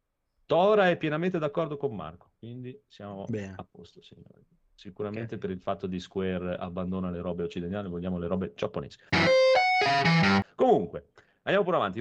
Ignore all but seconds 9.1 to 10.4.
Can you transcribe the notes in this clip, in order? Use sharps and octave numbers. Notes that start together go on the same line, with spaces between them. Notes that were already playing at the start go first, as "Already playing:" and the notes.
F#2 E3
C5
F#5
G#4 F5
E3
G2